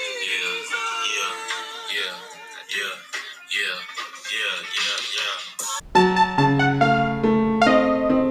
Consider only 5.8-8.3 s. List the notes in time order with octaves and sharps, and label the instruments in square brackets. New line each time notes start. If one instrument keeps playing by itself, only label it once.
[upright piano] F#3 [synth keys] A5
[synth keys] A5
[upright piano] C#3 [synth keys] A5
[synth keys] F#5
[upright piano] A3 [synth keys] F5
[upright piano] A3
[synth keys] F5
[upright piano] C4 [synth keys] D#5
[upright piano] C4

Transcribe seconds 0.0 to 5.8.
yeah, yeah, yeah, yeah, yeah, yeah, yeah,